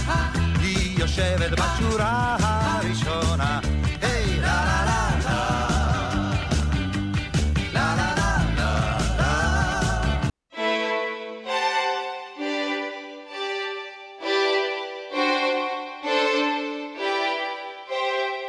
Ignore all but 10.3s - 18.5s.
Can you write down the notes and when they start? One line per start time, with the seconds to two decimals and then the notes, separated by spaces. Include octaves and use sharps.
10.53 A3 E4 B4 E5
11.45 G4 C5 F#5 A5
12.36 D4 G4 B4 D5
13.28 G4 D5 A5
14.21 E4 G4 B4 D5 A5
15.12 D4 F#4 C5 G5
16.04 D4 A4 C5
16.96 E4 G4 B4 D5 G5
17.88 G4 C5 E5 G5